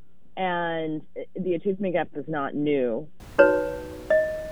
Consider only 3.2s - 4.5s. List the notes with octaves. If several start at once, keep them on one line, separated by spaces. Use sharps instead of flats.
D#4 F#4 B4 C#5
D#5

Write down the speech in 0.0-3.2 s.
and the achievement gap is not new.